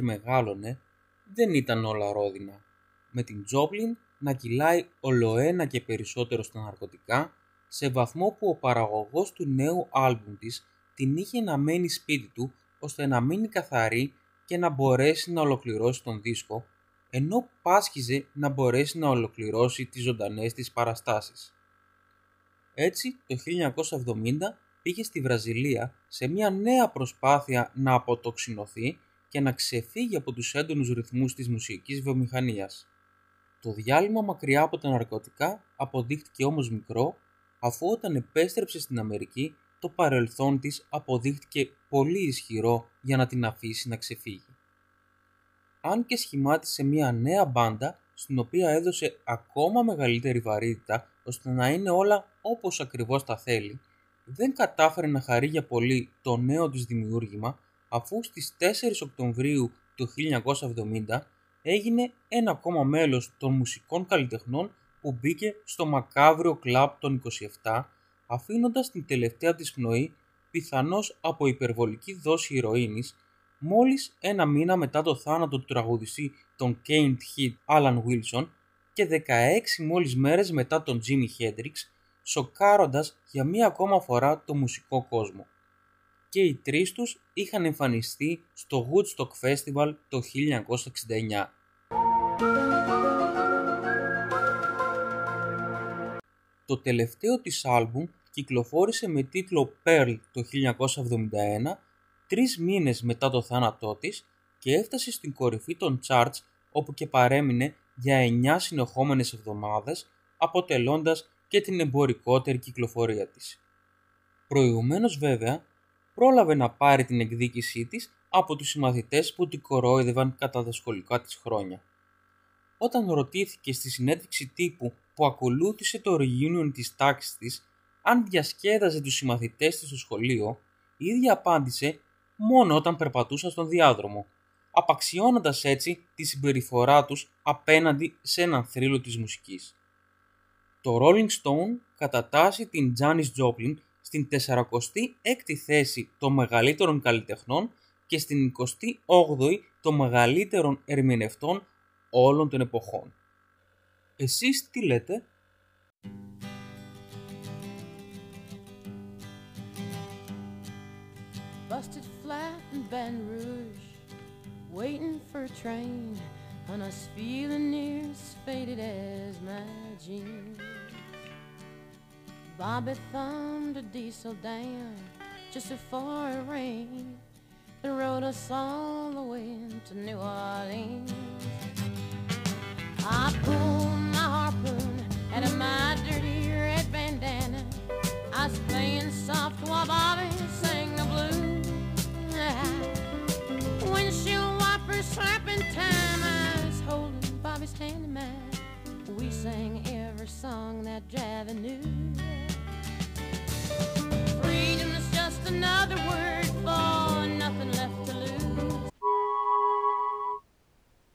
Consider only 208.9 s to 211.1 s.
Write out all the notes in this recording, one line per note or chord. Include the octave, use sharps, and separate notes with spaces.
G#4 B5 C#6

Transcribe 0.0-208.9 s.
μεγάλωνε, δεν ήταν όλα ρόδινα. Με την Τζόπλιν να κυλάει ολοένα και περισσότερο στα ναρκωτικά, σε βαθμό που ο παραγωγός του νέου άλμπουμ της την είχε να μένει σπίτι του ώστε να μείνει καθαρή και να μπορέσει να ολοκληρώσει τον δίσκο, ενώ πάσχιζε να μπορέσει να ολοκληρώσει τις ζωντανές της παραστάσεις. Έτσι, το 1970 πήγε στη Βραζιλία σε μια νέα προσπάθεια να αποτοξινωθεί και να ξεφύγει από τους έντονους ρυθμούς της μουσικής βιομηχανίας. Το διάλειμμα μακριά από τα ναρκωτικά αποδείχτηκε όμως μικρό, αφού όταν επέστρεψε στην Αμερική το παρελθόν της αποδείχτηκε πολύ ισχυρό για να την αφήσει να ξεφύγει. Αν και σχημάτισε μια νέα μπάντα στην οποία έδωσε ακόμα μεγαλύτερη βαρύτητα ώστε να είναι όλα όπως ακριβώς τα θέλει, δεν κατάφερε να χαρεί για πολύ το νέο της δημιούργημα αφού στις 4 Οκτωβρίου του 1970 έγινε ένα ακόμα μέλος των μουσικών καλλιτεχνών που μπήκε στο μακάβριο κλαμπ των 27 αφήνοντας την τελευταία της πνοή πιθανώς από υπερβολική δόση ηρωίνης μόλις ένα μήνα μετά το θάνατο του τραγουδιστή των Can't Hit Alan Wilson και 16 μόλις μέρες μετά τον Jimi Hendrix σοκάροντας για μία ακόμα φορά το μουσικό κόσμο. Και οι τρεις τους είχαν εμφανιστεί στο Woodstock Festival το 1969. Το τελευταίο της άλμπουμ κυκλοφόρησε με τίτλο Pearl το 1971, τρεις μήνες μετά το θάνατό της και έφτασε στην κορυφή των charts όπου και παρέμεινε για 9 συνεχόμενες εβδομάδες, αποτελώντας και την εμπορικότερη κυκλοφορία της. Προηγουμένως βέβαια, πρόλαβε να πάρει την εκδίκησή της από τους συμμαθητές που την κορόιδευαν κατά τα σχολικά της χρόνια. Όταν ρωτήθηκε στη συνέντευξη τύπου που ακολούθησε το reunion της τάξης της αν διασκέδαζε τους συμμαθητές της στο σχολείο, η ίδια απάντησε μόνο όταν περπατούσα στον διάδρομο, απαξιώνοντας έτσι τη συμπεριφορά τους απέναντι σε έναν θρύλο της μουσικής. Το Rolling Stone κατατάσσει την Janis Joplin στην 46η θέση των μεγαλύτερων καλλιτεχνών και στην 28η των μεγαλύτερων ερμηνευτών όλων των εποχών. Εσείς τι λέτε; Busted flat in Baton Rouge, waiting for a train, and I was feeling near as faded as my jeans. Bobby thumbed a diesel down just before it rained and rode us all the way to New Orleans. I pulled my harpoon out of my